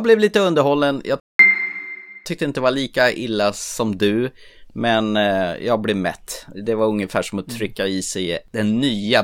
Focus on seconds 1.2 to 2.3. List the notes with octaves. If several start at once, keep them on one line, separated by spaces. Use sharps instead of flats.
C7